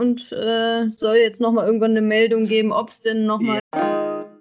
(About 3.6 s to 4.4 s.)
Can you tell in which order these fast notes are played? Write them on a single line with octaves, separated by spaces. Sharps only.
D#3 D#4 F4 G#3